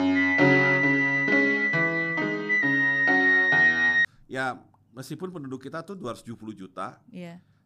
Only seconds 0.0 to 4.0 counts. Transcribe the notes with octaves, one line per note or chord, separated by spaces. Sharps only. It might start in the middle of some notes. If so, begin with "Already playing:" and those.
Already playing: F#2
B6
C#3 F#3 C#4
C#3
G#3 C#4
E3
G#3 D#4
B6
C#3 A#6
F#3 C#4 F#4
E2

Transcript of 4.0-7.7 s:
Ya meskipun penduduk kita tuh 270 juta. Yeah